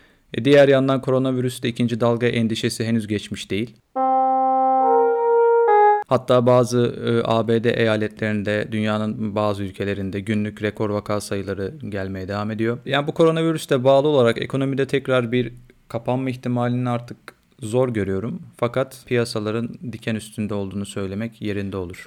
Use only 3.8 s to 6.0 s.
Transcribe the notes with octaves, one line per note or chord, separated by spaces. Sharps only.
C4
A#4
G#4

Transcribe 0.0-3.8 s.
E diğer yandan koronavirüste ikinci dalga endişesi henüz geçmiş değil.